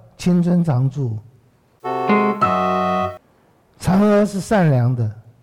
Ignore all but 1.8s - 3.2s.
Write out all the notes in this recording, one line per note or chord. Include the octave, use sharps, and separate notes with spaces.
C3 F#4 A4
G#3
B1 F#2 F#4 D#5 E5 E6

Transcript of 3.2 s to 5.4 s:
嫦娥是善良的，